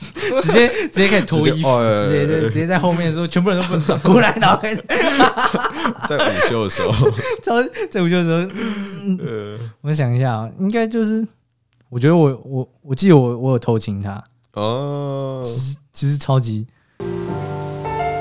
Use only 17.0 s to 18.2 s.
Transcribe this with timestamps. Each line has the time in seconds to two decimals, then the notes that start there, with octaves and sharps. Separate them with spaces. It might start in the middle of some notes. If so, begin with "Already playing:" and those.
Already playing: C2 A#2 F3 G4 G5
17.27 G2 D3 G3
17.85 A4 A5
17.99 F5